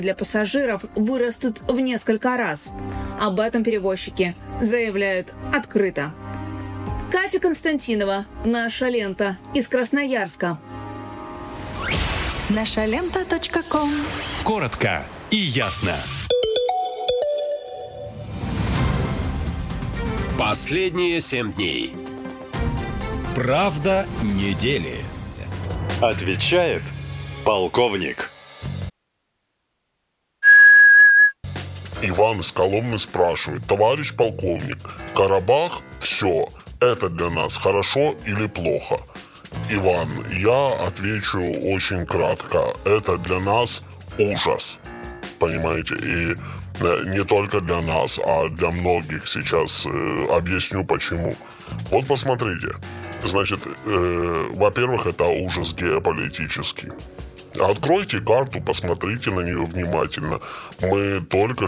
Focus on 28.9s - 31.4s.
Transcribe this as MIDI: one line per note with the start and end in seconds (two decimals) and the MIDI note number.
30.44 31.25 92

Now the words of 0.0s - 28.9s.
для пассажиров вырастут в несколько раз. Об этом перевозчики заявляют открыто. Катя Константинова, «Наша лента» из Красноярска. Нашалента.ком Коротко и ясно. Последние семь дней. Правда недели. Отвечает полковник.